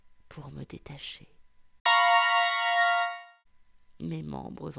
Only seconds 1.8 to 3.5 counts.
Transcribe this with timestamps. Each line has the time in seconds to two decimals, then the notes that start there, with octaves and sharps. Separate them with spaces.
1.85 F5 A#5 B5 C#6 F6 A#6